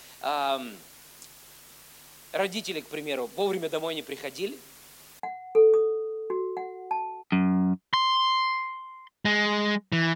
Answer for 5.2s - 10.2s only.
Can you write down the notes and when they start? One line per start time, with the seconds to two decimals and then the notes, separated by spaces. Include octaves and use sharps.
5.23 F#5
5.55 A4
5.74 D#6
6.30 F#4
6.57 F#5
6.91 A5
7.32 F#2
7.94 C6
9.25 G#3
9.92 E3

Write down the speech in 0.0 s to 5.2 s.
эм, родители, к примеру, вовремя домой не приходили,